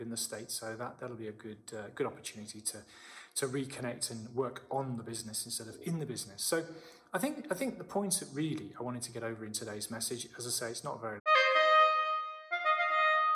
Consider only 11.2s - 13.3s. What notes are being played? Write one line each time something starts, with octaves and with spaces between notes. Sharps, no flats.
D#5
C5
D#5
F5
D#5
F5
D#5